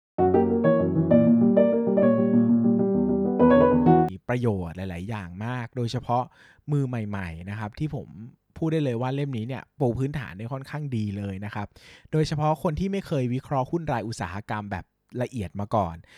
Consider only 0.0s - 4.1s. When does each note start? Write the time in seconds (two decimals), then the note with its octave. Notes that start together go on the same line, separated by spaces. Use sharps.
0.18 F#2 F#4
0.34 A#3 G4
0.50 A#3
0.64 E3 C#5
0.79 F#2
0.95 E3
1.11 A#2 D5
1.26 A#2
1.41 G3
1.56 A#3 D5
1.72 A#3
1.87 G3
1.97 D5
2.02 A#2 C#5
2.18 G3
2.33 A#2
2.49 A#2
2.64 G3
2.79 G3
2.94 E2
3.09 G3
3.25 B3
3.39 E2 B4
3.50 C#5
3.55 D3
3.61 B4
3.71 E2
3.86 E3 F#4